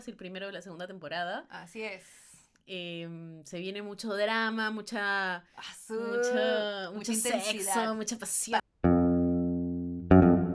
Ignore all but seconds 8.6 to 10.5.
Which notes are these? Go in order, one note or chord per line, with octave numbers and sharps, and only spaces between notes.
F2
F#2
F2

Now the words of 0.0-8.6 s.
Es el primero de la segunda temporada. Así es. Eh, se viene mucho drama, mucha, Azul, mucha, mucho sexo, mucha pasión.